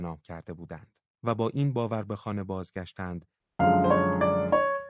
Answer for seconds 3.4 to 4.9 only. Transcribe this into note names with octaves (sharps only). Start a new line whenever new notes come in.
F#2 D3 F3 G#3 F5
C5
C#5
D5
C#5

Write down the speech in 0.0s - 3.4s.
نام کرده بودند و با این باور به خانه بازگشتند